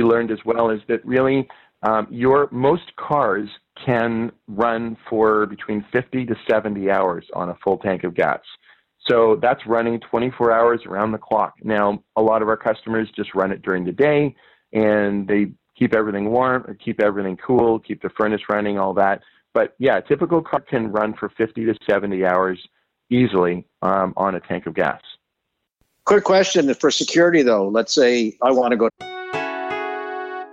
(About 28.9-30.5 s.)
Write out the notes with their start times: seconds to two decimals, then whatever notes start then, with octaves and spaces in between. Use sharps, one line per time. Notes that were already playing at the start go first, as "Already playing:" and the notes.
29.01 F#4 F#5
29.33 C#4 E4 A4
29.70 G#4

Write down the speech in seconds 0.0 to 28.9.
learned as well is that really um, your most cars can run for between 50 to 70 hours on a full tank of gas. So that's running 24 hours around the clock. Now, a lot of our customers just run it during the day and they keep everything warm, keep everything cool, keep the furnace running, all that. But yeah, a typical car can run for 50 to 70 hours easily um, on a tank of gas. Quick question for security though. Let's say I want to go